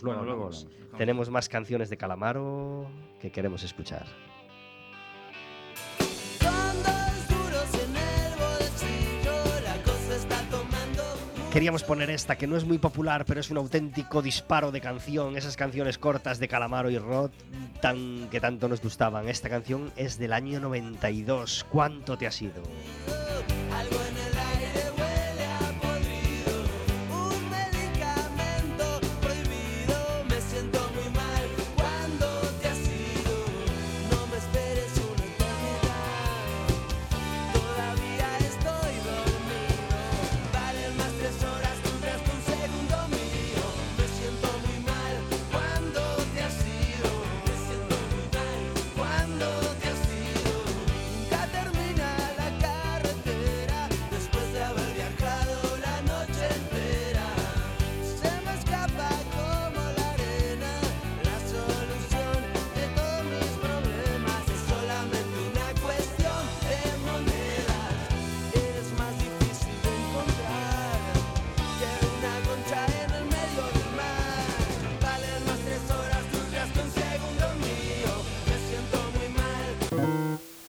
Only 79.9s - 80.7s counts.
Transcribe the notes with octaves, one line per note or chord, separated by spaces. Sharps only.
E3
C#3
D#3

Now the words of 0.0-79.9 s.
Luego Bueno, luego hablamos. hablamos. Tenemos más canciones de Calamaro que queremos escuchar. Queríamos poner esta, que no es muy popular, pero es un auténtico disparo de canción. Esas canciones cortas de Calamaro y Rod, tan, que tanto nos gustaban. Esta canción es del año 92. ¿Cuánto te ha sido?